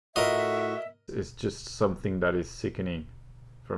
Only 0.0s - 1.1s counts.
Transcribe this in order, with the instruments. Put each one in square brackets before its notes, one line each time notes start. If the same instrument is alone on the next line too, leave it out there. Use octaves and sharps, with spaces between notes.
[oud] A2 F4 [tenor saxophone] F#4 [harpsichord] A#4 D#5 [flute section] E5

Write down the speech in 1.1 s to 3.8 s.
is just something that is sickening for